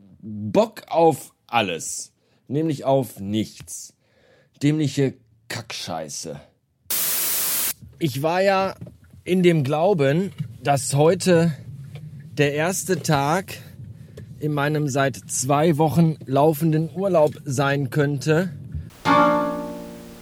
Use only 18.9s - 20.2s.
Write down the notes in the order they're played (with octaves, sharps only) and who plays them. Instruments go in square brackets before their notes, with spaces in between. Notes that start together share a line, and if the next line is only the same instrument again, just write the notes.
[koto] F3 A#3 C#4 D4